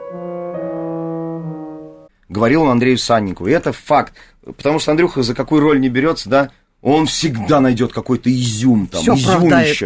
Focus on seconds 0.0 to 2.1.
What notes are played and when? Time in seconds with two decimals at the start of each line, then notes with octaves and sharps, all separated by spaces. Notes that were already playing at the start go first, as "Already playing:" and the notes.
Already playing: B4 C#5
0.11 F3
0.54 E3 C#5 D#5
1.40 D#3